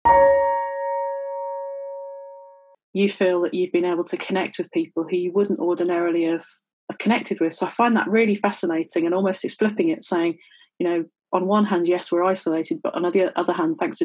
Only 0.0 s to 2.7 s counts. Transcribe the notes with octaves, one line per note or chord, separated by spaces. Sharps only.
C#5 A#5